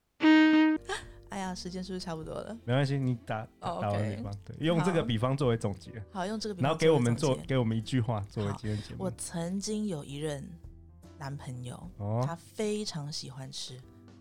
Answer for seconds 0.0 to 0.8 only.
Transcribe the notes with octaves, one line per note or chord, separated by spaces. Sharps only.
D#4